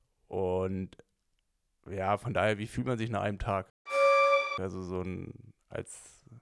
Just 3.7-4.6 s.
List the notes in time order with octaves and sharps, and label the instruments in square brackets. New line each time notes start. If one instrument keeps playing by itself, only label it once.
[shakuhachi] C#5 [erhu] D6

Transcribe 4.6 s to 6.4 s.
Also so ein als